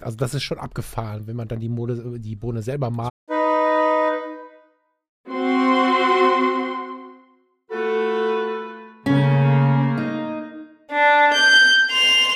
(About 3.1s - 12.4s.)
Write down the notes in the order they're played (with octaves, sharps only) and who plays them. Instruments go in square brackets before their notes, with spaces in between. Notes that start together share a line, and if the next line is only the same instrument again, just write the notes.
[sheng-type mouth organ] D#4 B4
[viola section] C4 F#4 C6
[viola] A3 B4 [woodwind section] F4 F#4 A4
[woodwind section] C#3 [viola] A3 A#3 [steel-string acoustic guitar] C#4
[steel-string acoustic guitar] D#4
[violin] D4
G6
C6 F7